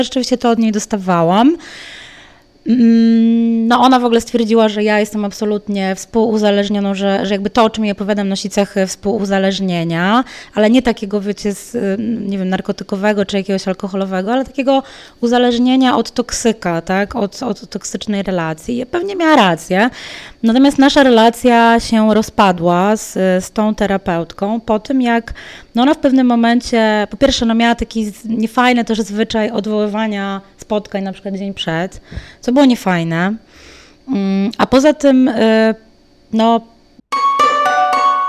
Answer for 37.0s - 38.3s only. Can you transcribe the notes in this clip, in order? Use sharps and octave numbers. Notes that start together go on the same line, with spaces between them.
C#6
D5
F#5
C#6